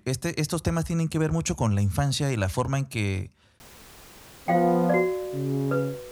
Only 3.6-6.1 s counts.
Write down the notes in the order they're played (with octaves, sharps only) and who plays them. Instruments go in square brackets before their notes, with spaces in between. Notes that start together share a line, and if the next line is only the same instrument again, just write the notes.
[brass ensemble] F3 B3 [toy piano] C5 F5 G5
[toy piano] F#4 D5
[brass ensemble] C#3
[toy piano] B4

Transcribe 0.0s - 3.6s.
Este, estos temas tienen que ver mucho con la infancia y la forma en que